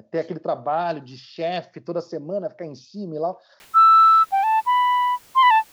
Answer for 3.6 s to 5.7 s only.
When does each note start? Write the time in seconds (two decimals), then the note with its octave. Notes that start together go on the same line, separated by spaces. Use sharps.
3.74 E6
4.32 G5
4.43 A5
4.66 B5
5.36 C6
5.43 B5
5.51 A5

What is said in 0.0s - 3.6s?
É, ter aquele trabalho de chefe toda semana, ficar em cima e lá.